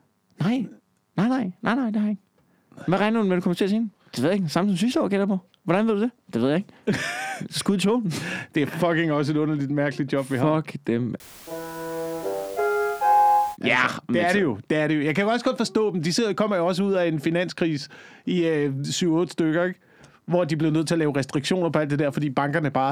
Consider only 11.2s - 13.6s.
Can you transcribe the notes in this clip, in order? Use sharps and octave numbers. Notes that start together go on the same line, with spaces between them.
E3
G2
G#4 F5
F#4 C5 G#5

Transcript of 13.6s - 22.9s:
Ja, men det er så- det jo. Det er det jo. Jeg kan også godt forstå dem. De sidder, kommer jo også ud af en finanskris i øh, 7-8 stykker, ikke? Hvor de blev nødt til at lave restriktioner på alt det der, fordi bankerne bare